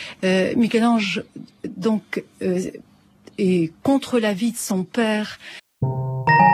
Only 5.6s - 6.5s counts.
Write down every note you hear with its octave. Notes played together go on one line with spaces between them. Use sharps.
C3
D#3 A#5 A#6
F#3 G#5